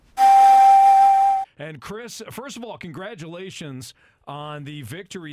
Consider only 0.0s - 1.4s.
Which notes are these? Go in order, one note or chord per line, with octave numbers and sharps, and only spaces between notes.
G5